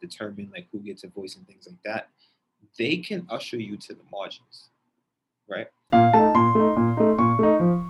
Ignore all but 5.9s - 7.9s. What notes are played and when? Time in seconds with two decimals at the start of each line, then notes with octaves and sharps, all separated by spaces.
5.92 A#2 F5
6.13 A3 D#4 A5
6.35 A#2 C6
6.55 A3 D#4
6.76 A#2
6.97 A3 D#4
7.18 A#2 C#6
7.39 A3 D#4
7.60 F3